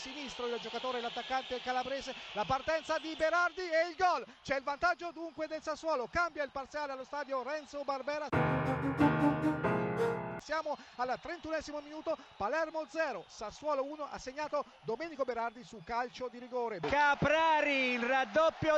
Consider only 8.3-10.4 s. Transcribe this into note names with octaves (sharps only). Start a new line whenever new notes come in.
F1 D#2 D#3 B3
C4
C4
C#4
F1 D#2 D#3 D4
D4
D#4
C2 A#2 F3 G#3 G#4
A#4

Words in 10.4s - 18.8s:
Siamo al trentunesimo minuto Palermo 0 Sassuolo 1 ha segnato Domenico Berardi su calcio calcio di rigore. Caprari, il raddoppio